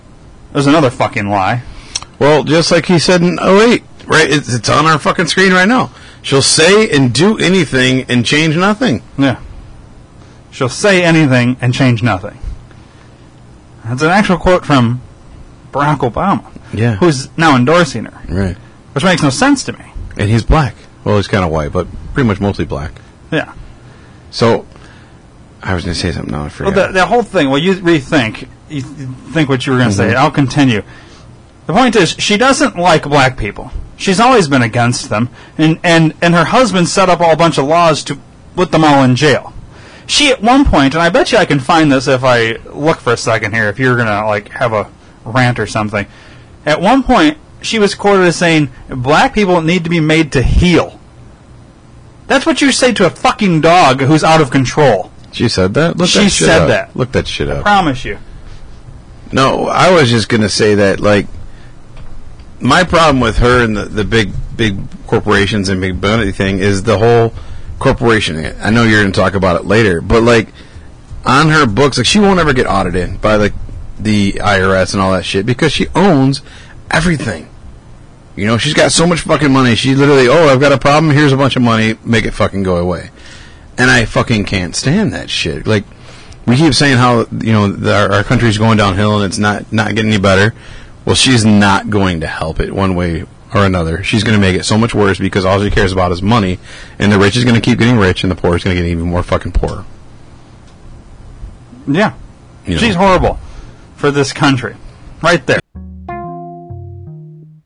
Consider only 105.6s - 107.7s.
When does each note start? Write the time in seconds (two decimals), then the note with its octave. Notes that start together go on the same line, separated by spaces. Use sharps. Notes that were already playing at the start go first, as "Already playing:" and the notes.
105.75 D#2 F#3
106.09 C2 G#3 F4
106.24 E3 C4
106.70 F#2 C3
107.07 D#3